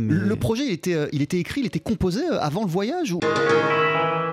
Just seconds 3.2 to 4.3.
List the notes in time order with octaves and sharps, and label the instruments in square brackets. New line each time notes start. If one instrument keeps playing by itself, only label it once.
[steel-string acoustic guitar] D#3 [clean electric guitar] G#3
[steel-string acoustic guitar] C#3
[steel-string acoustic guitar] D#3 [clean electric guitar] C#4
[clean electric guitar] E4
E3